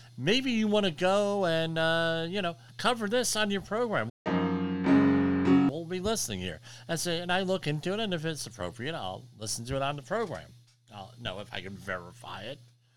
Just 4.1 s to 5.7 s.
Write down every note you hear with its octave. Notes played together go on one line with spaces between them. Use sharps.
F#2 F3 A#3 D#4
F#1 F#2 C#3 G#3
C#3 F#3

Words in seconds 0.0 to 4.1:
maybe you want to go and, uh, you know, cover this on your program.